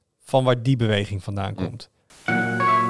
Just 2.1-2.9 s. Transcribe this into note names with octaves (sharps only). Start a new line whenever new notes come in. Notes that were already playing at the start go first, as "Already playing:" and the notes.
A#2 F#3 F#5
C#5
E5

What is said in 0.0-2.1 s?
van waar die beweging vandaan Mm. komt.